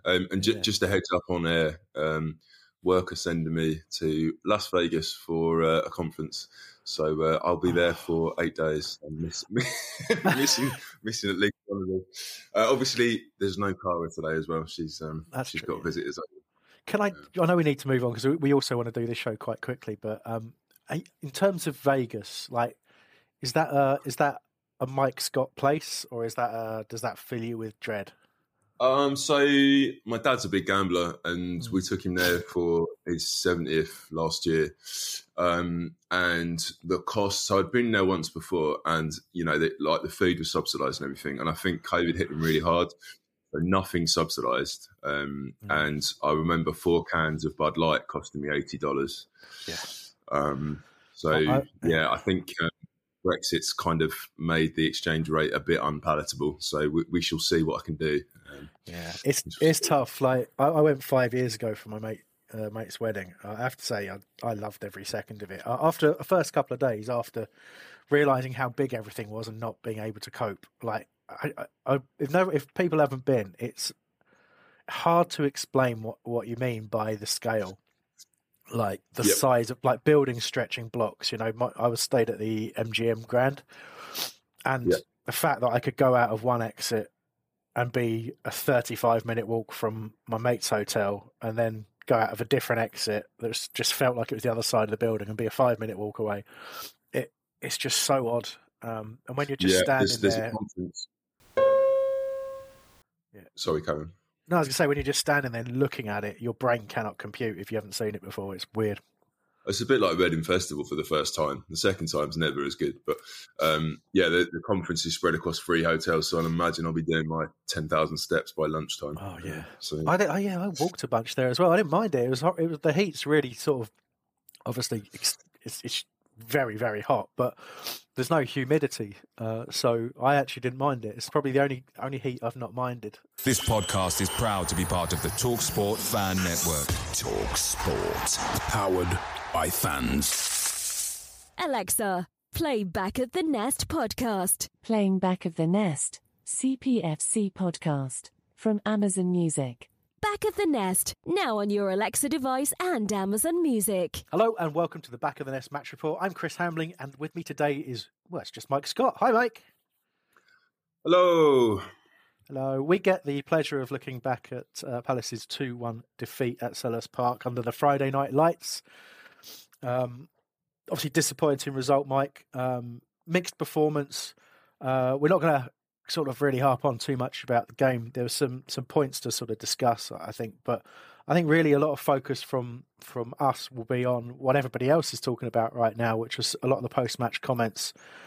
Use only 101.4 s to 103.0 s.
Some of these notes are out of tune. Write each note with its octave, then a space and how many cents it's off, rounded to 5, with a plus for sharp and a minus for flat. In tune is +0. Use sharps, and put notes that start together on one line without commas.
C5 +45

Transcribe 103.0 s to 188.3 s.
Yeah. Sorry, Karen. no, I was going to say, when you're just standing there looking at it, your brain cannot compute if you haven't seen it before. It's weird. It's a bit like Reading Festival for the first time. The second time's never as good. But um, yeah, the, the conference is spread across three hotels, so I imagine I'll be doing my 10,000 steps by lunchtime. Oh, yeah. So I did, oh, yeah, I walked a bunch there as well. I didn't mind it. It was hot. It was the heat's really sort of obviously it's, it's, it's very very hot, but there's no humidity, uh, so I actually didn't mind it. It's probably the only only heat I've not minded. This podcast is proud to be part of the TalkSport Fan Network. Talk Sport. Powered by fans. Alexa, play Back of the Nest podcast. Playing Back of the Nest, CPFC podcast from Amazon Music. Back of the Nest, now on your Alexa device and Amazon Music. Hello and welcome to the Back of the Nest Match Report. I'm Chris Hambling, and with me today is well, it's just Mike Scott. Hi, Mike. hello. Hello. We get the pleasure of looking back at uh, Palace's 2 1 defeat at Selhurst Park under the Friday night lights. Um, obviously, disappointing result, Mike. Um, mixed performance. Uh, we're not going to sort of really harp on too much about the game. There were some, some points to sort of discuss, I think, but I think really a lot of focus from from us will be on what everybody else is talking about right now, which was a lot of the post match comments